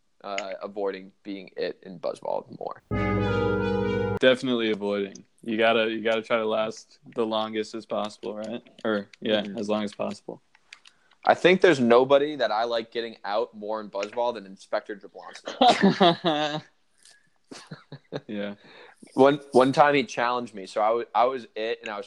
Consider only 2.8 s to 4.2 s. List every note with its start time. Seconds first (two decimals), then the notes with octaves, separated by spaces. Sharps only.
2.91 A#1 G#2 G3 B3 G#4
3.17 B4
3.26 A#4
3.59 B4
3.82 A#4